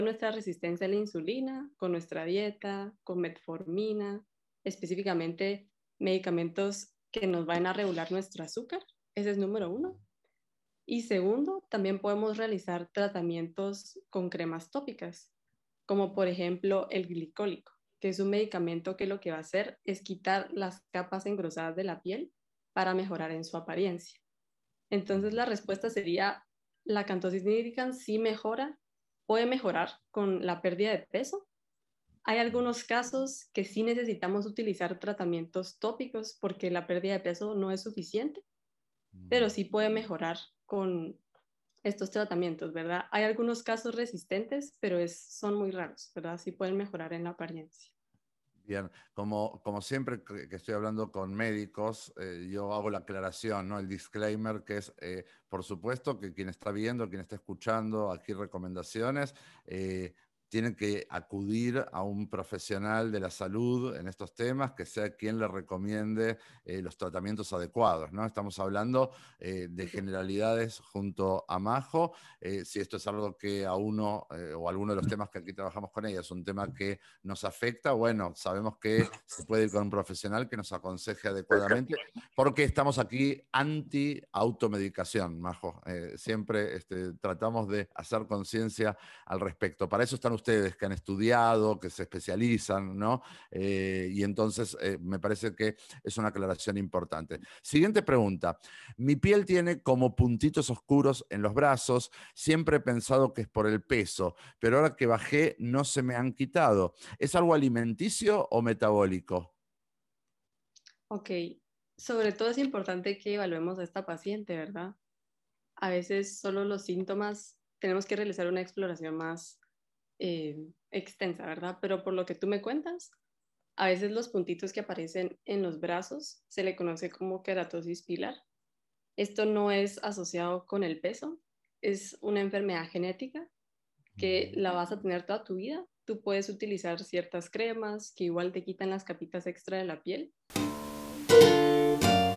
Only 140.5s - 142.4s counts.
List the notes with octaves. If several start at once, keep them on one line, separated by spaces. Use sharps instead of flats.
D2
F4 A#4 B4 D5
D3 F4 A4
F#2 D5 F5